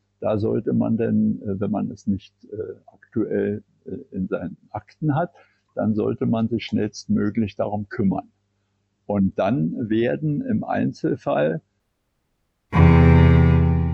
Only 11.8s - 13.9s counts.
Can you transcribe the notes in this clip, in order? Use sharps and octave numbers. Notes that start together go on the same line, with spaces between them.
E2 C3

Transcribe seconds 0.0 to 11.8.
da sollte man denn, äh, wenn man es nicht äh, aktuell äh, in seinen Akten hat, dann sollte man sich schnellstmöglich darum kümmern. Und dann werden im Einzelfall